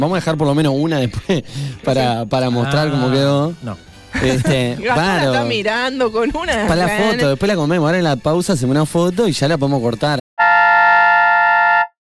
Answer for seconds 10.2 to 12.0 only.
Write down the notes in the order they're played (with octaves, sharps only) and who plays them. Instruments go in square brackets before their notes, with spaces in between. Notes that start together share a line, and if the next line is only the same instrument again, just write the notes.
[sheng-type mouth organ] F5 A5 A#5